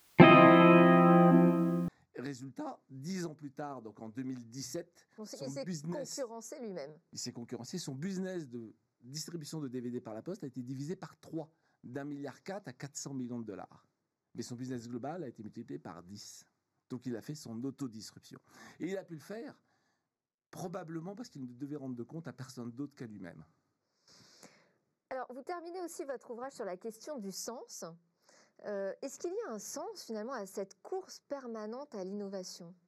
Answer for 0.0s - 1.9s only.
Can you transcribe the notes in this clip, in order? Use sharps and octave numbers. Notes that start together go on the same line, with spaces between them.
F3 C4 E4 D#5